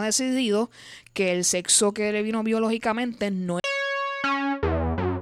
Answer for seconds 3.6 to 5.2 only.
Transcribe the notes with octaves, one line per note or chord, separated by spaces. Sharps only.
C#5
C#4
E2
F#2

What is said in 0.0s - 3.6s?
ha decidido que el sexo que le vino biológicamente no